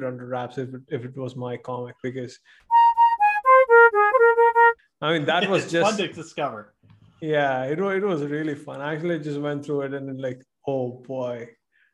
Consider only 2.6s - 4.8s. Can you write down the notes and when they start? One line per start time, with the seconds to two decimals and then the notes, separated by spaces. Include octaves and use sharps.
2.72 A#5
2.96 A#5
3.19 G#5
3.45 C5
3.69 A#4
3.93 G#4
4.12 C5
4.18 A#4
4.35 A#4
4.54 A#4